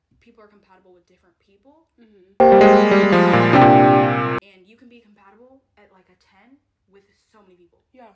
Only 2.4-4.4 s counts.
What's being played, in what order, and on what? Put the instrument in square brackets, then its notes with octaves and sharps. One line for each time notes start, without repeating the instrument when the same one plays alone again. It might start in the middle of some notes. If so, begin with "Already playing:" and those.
Already playing: [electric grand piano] A#3 [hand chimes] G4 C5 G5
[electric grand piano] G3
G#3
G3
G3
F3
A#2
[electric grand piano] C3 [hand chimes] D4 G4 D5 G5
[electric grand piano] A#2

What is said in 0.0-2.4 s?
people are compatible with different people Mhm.